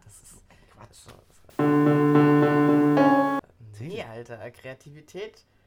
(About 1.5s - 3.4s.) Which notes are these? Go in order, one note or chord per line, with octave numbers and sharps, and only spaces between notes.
D3
D3
D3
D3
D3
C#4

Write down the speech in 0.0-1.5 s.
Das ist Quatsch. So,